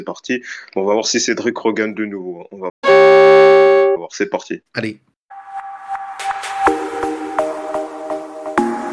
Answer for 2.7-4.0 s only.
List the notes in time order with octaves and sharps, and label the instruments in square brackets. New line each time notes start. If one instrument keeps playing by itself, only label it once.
[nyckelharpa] G4 C#5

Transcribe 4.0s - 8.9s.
voir. C'est parti. Allez.